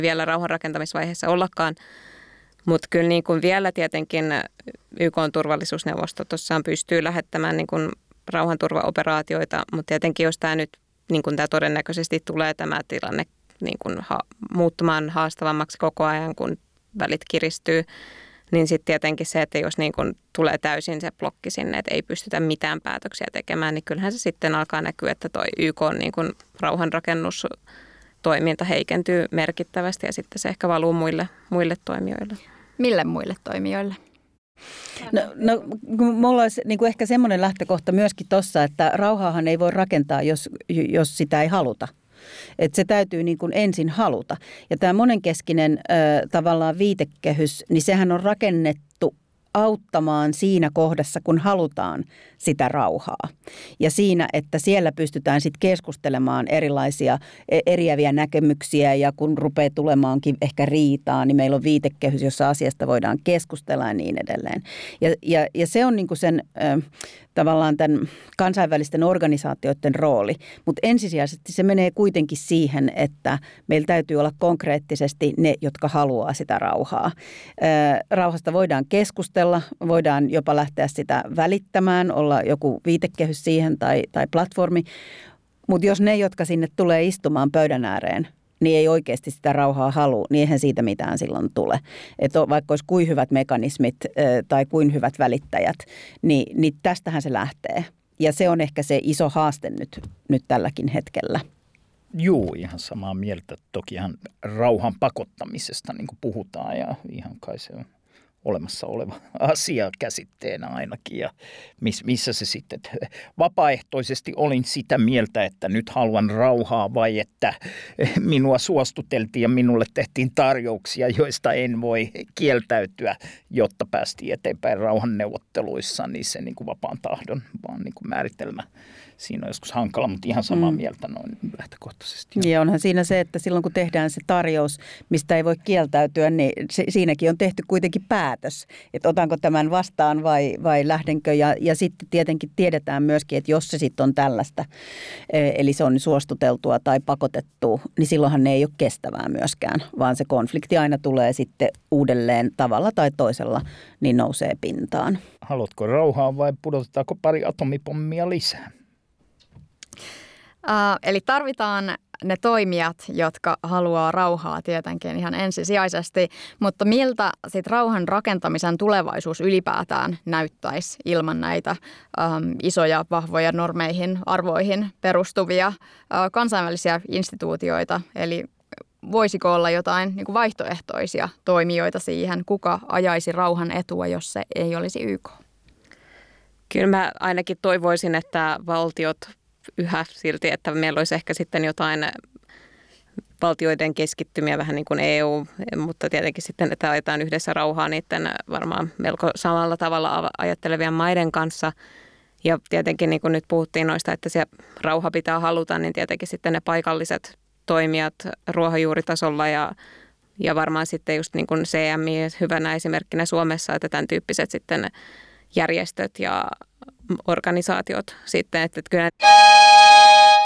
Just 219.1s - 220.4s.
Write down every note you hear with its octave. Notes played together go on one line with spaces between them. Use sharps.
D#5 G#5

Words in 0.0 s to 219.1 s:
vielä rauhan rakentamisvaiheessa ollakaan. Mutta kyllä niin kuin vielä tietenkin YK turvallisuusneuvosto tuossaan pystyy lähettämään niin kuin rauhanturvaoperaatioita, mutta tietenkin jos tämä nyt niin kuin tämä todennäköisesti tulee tämä tilanne niin kuin ha- muuttumaan haastavammaksi koko ajan, kun välit kiristyy, niin sitten tietenkin se, että jos niin kun tulee täysin se blokki sinne, että ei pystytä mitään päätöksiä tekemään, niin kyllähän se sitten alkaa näkyä, että tuo YK on niin kun rauhanrakennustoiminta heikentyy merkittävästi ja sitten se ehkä valuu muille, muille toimijoille. Mille muille toimijoille? No, no mulla olisi niin kuin ehkä semmoinen lähtökohta myöskin tuossa, että rauhaahan ei voi rakentaa, jos, jos sitä ei haluta. Että se täytyy niin kuin ensin haluta. Ja tämä monenkeskinen ö, tavallaan viitekehys, niin sehän on rakennettu auttamaan siinä kohdassa, kun halutaan sitä rauhaa. Ja siinä, että siellä pystytään sitten keskustelemaan erilaisia e, eriäviä näkemyksiä ja kun rupeaa tulemaankin ehkä riitaa, niin meillä on viitekehys, jossa asiasta voidaan keskustella ja niin edelleen. Ja, ja, ja se on niinku sen tavallaan tämän kansainvälisten organisaatioiden rooli, mutta ensisijaisesti se menee kuitenkin siihen, että meillä täytyy olla konkreettisesti ne, jotka haluaa sitä rauhaa. Rauhasta voidaan keskustella, voidaan jopa lähteä sitä välittämään, olla joku viitekehys siihen tai, tai platformi, mutta jos ne, jotka sinne tulee istumaan pöydän ääreen, niin ei oikeasti sitä rauhaa halua, niin eihän siitä mitään silloin tule. Että vaikka olisi kuin hyvät mekanismit tai kuin hyvät välittäjät, niin, niin tästähän se lähtee. Ja se on ehkä se iso haaste nyt, nyt tälläkin hetkellä. Juu, ihan samaa mieltä. Tokihan rauhan pakottamisesta niin puhutaan ja ihan kai se on olemassa oleva asia käsitteenä ainakin ja miss, missä se sitten, vapaaehtoisesti olin sitä mieltä, että nyt haluan rauhaa vai että minua suostuteltiin ja minulle tehtiin tarjouksia, joista en voi kieltäytyä, jotta päästiin eteenpäin rauhanneuvotteluissa, niin se niin kuin vapaan tahdon vaan niin kuin määritelmä siinä on joskus hankala, mutta ihan samaa mm. mieltä noin lähtökohtaisesti. Ja onhan siinä se, että silloin kun tehdään se tarjous, mistä ei voi kieltäytyä, niin se, siinäkin on tehty kuitenkin päätös, että otanko tämän vastaan vai, vai lähdenkö. Ja, ja sitten tietenkin tiedetään myöskin, että jos se sitten on tällaista, e, eli se on suostuteltua tai pakotettua, niin silloinhan ne ei ole kestävää myöskään, vaan se konflikti aina tulee sitten uudelleen tavalla tai toisella, niin nousee pintaan. Haluatko rauhaa vai pudotetaanko pari atomipommia lisää? Eli tarvitaan ne toimijat, jotka haluaa rauhaa tietenkin ihan ensisijaisesti, mutta miltä sit rauhan rakentamisen tulevaisuus ylipäätään näyttäisi ilman näitä um, isoja, vahvoja normeihin, arvoihin perustuvia uh, kansainvälisiä instituutioita, eli voisiko olla jotain niin kuin vaihtoehtoisia toimijoita siihen, kuka ajaisi rauhan etua, jos se ei olisi YK? Kyllä mä ainakin toivoisin, että valtiot yhä silti, että meillä olisi ehkä sitten jotain valtioiden keskittymiä vähän niin kuin EU, mutta tietenkin sitten, että ajetaan yhdessä rauhaa niiden varmaan melko samalla tavalla ajattelevien maiden kanssa. Ja tietenkin niin kuin nyt puhuttiin noista, että se rauha pitää haluta, niin tietenkin sitten ne paikalliset toimijat ruohonjuuritasolla ja, ja varmaan sitten just niin kuin CMI hyvänä esimerkkinä Suomessa, että tämän tyyppiset sitten järjestöt ja organisaatiot sitten. Että, että kyllä